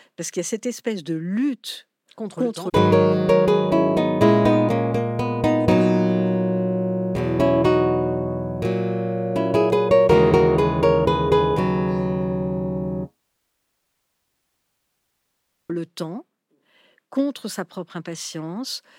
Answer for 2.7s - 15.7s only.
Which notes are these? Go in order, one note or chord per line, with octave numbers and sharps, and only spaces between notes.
G#2 D#3 F#3 G#4 B4
A#4 C#5
A#4 C#5
G#4 B4
C#4 E4
B3 D#4
A#2 G#3 C#4 E4
B3 D#4
A#3 C#4
A#3
B3
B3 D#4
A#2 F#3 B3 D#4
E2 B2 F#3
C#4 E4
D#4 F#4
A#2 F#3
C#4 E4
E4 G#4
G#4 B4
A#4 C#5
D#2 C#3 E3 G#3 F#4 A#4
F#4 A#4
G#4 B4
A#4 C#5
G#4 B4
G#4 B4
D#2 C#3 F#3